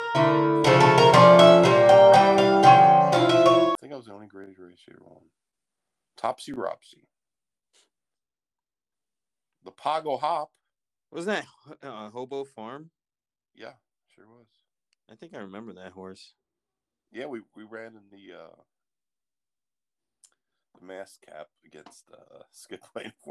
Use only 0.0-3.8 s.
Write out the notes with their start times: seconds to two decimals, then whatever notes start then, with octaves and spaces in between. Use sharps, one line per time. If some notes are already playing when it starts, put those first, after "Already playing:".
Already playing: A#4
0.15 D3 A3 E4
0.64 C#3 F3 A3 A4
0.80 A4
0.98 A#4
1.14 F3 A3 C#4 D5
1.39 E5
1.63 A#2 G3 A#3
1.89 G5
2.14 E3 G3 G5
2.38 F5
2.63 D3 F3 C#4 G5
3.12 F3 C#4 E4 F5
3.29 E5
3.46 C#5